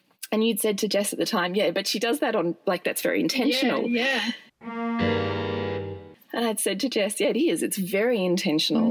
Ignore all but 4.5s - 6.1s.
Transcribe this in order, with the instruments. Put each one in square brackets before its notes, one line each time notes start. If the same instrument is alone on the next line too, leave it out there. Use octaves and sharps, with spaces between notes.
[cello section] A#3
[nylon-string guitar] G2 D#3 G3 [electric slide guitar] G#4 B4